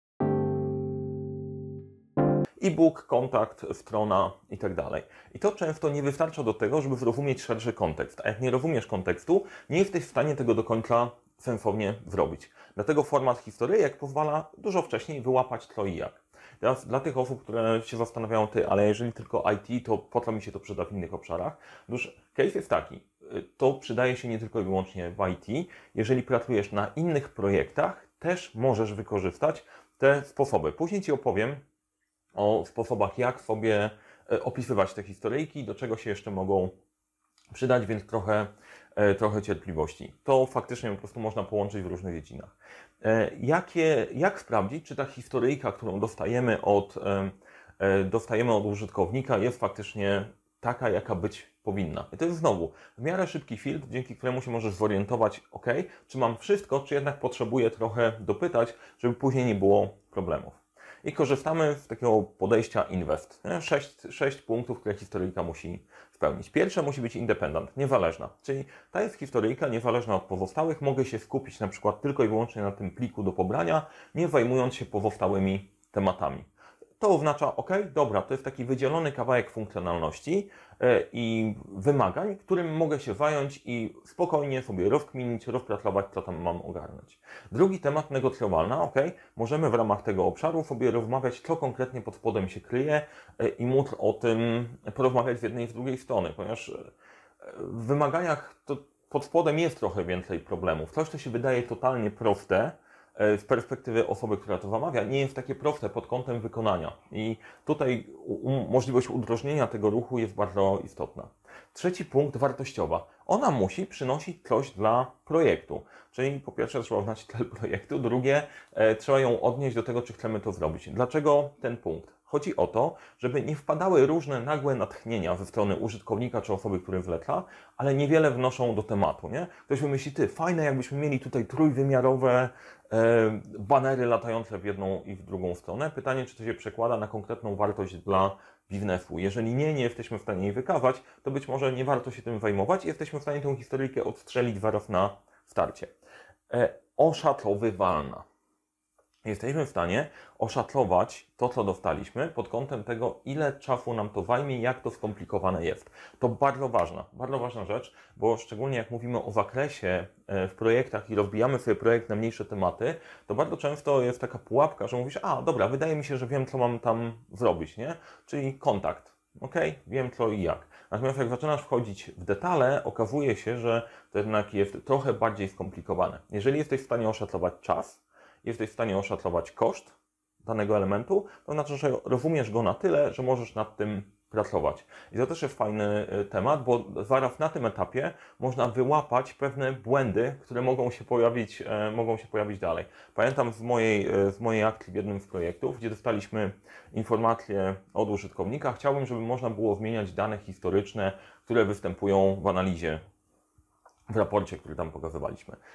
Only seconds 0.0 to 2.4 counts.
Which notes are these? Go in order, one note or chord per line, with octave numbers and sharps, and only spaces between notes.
G2 D3 A3 C4 G4
D3 G3 C4 F4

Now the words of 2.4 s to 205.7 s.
E-book, kontakt, strona i tak dalej. I to często nie wystarcza do tego, żeby zrozumieć szerszy kontekst. A jak nie rozumiesz kontekstu, nie jesteś w stanie tego do końca sensownie zrobić. Dlatego format historyjek pozwala dużo wcześniej wyłapać co i jak. Teraz dla tych osób, które się zastanawiają, ty, ale jeżeli tylko IT, to po co mi się to przyda w innych obszarach? Otóż case jest taki, to przydaje się nie tylko i wyłącznie w IT. Jeżeli pracujesz na innych projektach, też możesz wykorzystać te sposoby. Później Ci opowiem o sposobach, jak sobie e, opisywać te historyjki, do czego się jeszcze mogą przydać, więc trochę, e, trochę cierpliwości. To faktycznie po prostu można połączyć w różnych dziedzinach. E, jakie, jak sprawdzić, czy ta historyjka, którą dostajemy od, dostajemy od użytkownika, jest faktycznie taka, jaka być powinna. I to jest znowu w miarę szybki filtr, dzięki któremu się możesz zorientować, ok, czy mam wszystko, czy jednak potrzebuję trochę dopytać, żeby później nie było problemów i korzystamy z takiego podejścia invest. Sześć, sześć punktów, które historyjka musi spełnić. Pierwsze musi być independent, niezależna, czyli ta jest historyjka niezależna od pozostałych, mogę się skupić na przykład tylko i wyłącznie na tym pliku do pobrania, nie zajmując się pozostałymi tematami to oznacza, ok, dobra, to jest taki wydzielony kawałek funkcjonalności e, i wymagań, którym mogę się zająć i spokojnie sobie rozkminić, rozpracować, co tam mam ogarnąć. Drugi temat negocjowalna, ok, możemy w ramach tego obszaru sobie rozmawiać, co konkretnie pod spodem się kryje e, i móc o tym porozmawiać z jednej i z drugiej strony, ponieważ e, w wymaganiach to pod spodem jest trochę więcej problemów. Coś, co się wydaje totalnie proste, z perspektywy osoby, która to zamawia, nie jest takie proste pod kątem wykonania. I tutaj możliwość udrożnienia tego ruchu jest bardzo istotna. Trzeci punkt, wartościowa. Ona musi przynosić coś dla projektu. Czyli po pierwsze trzeba znać cel projektu, drugie e, trzeba ją odnieść do tego, czy chcemy to zrobić. Dlaczego ten punkt? Chodzi o to, żeby nie wpadały różne nagłe natchnienia ze strony użytkownika czy osoby, który wleca, ale niewiele wnoszą do tematu, nie? Ktoś wymyśli, ty, fajne jakbyśmy mieli tutaj trójwymiarowe e, banery latające w jedną i w drugą stronę. Pytanie, czy to się przekłada na konkretną wartość dla biznesu. Jeżeli nie, nie jesteśmy w stanie jej wykazać, to być może nie warto się tym zajmować i jesteśmy w stanie tę historyjkę odstrzelić zaraz na starcie. E, oszacowywalna jesteśmy w stanie oszacować to, co dostaliśmy pod kątem tego, ile czasu nam to zajmie, jak to skomplikowane jest. To bardzo ważna, bardzo ważna rzecz, bo szczególnie jak mówimy o zakresie e, w projektach i rozbijamy sobie projekt na mniejsze tematy, to bardzo często jest taka pułapka, że mówisz, a dobra, wydaje mi się, że wiem, co mam tam zrobić, nie? Czyli kontakt. OK, wiem co i jak. Natomiast jak zaczynasz wchodzić w detale, okazuje się, że to jednak jest trochę bardziej skomplikowane. Jeżeli jesteś w stanie oszacować czas, jesteś w stanie oszacować koszt danego elementu, to znaczy, że rozumiesz go na tyle, że możesz nad tym pracować. I to też jest fajny y, temat, bo zaraz na tym etapie można wyłapać pewne błędy, które mogą się pojawić, e, mogą się pojawić dalej. Pamiętam z mojej, e, z mojej akcji w jednym z projektów, gdzie dostaliśmy informacje od użytkownika, chciałbym, żeby można było zmieniać dane historyczne, które występują w analizie w raporcie, który tam pokazywaliśmy.